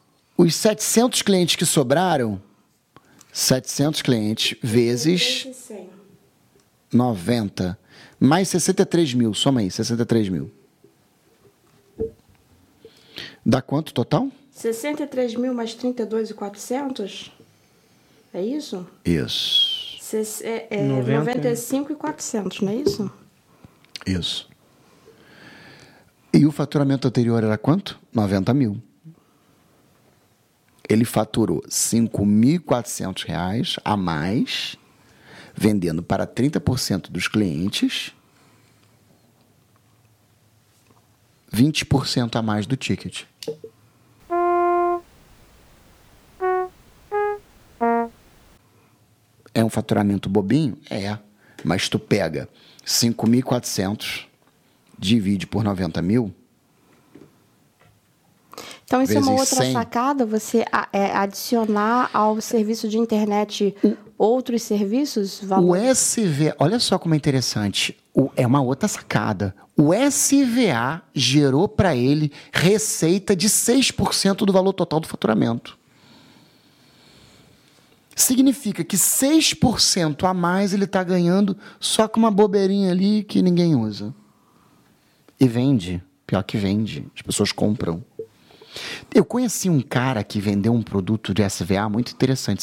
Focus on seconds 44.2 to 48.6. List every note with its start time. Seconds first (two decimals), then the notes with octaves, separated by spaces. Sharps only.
44.32 F4
46.41 F#4
47.12 G#4
47.81 A#3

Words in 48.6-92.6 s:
É um faturamento bobinho? É. Mas tu pega 5.400, divide por 90 mil, Então, isso é uma outra 100. sacada, você é, adicionar ao serviço de internet outros serviços? O. SV, olha só como é interessante. O- é uma outra sacada. O SVA gerou para ele receita de 6% do valor total do faturamento. Significa que 6% a mais ele está ganhando só com uma bobeirinha ali que ninguém usa. E vende. Pior que vende. As pessoas compram. Eu conheci um cara que vendeu um produto de SVA muito interessante.